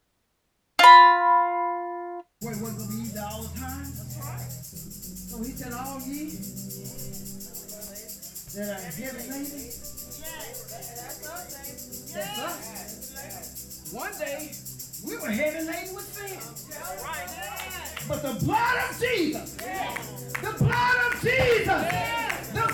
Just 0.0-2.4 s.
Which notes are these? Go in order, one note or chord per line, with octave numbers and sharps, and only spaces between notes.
F4 B5